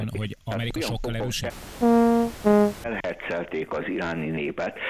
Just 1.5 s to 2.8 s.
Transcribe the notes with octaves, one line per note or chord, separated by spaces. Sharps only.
A#3
G#3